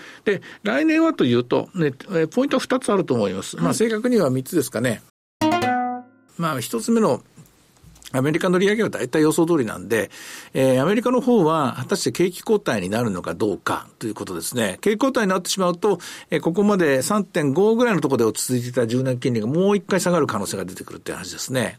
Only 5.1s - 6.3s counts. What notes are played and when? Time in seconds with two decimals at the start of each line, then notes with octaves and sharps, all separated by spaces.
5.41 D#4
5.52 F4
5.62 B3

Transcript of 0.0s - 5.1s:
で、来年はというと、ね、ポイントは2つあると思います。まあ、正確には3つですかね。